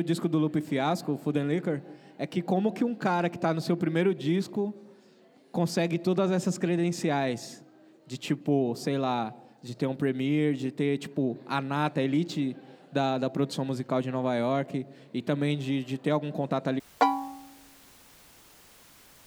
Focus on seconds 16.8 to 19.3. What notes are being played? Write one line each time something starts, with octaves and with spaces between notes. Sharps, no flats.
C#4 G5 B5